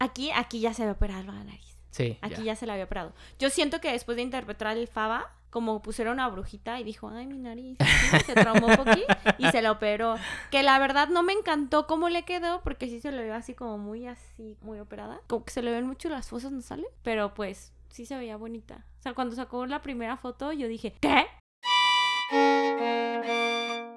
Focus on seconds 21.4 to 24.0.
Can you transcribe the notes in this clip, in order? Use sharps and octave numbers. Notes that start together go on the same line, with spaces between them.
B5 D6
C#4 A#4
A#3
A#3 D6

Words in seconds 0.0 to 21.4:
Aquí, aquí ya se había operado la nariz. Sí. Aquí ya. ya. se la había operado. Yo siento que después de interpretar el Faba, como pusieron a brujita y dijo, ay, mi nariz. Se traumó un poquito y se la operó. Que la verdad no me encantó cómo le quedó, porque sí se le ve así como muy así, muy operada. Como que se le ven mucho las fosas, no sale. Pero pues sí se veía bonita. O sea, cuando sacó la primera foto, yo dije, ¿qué?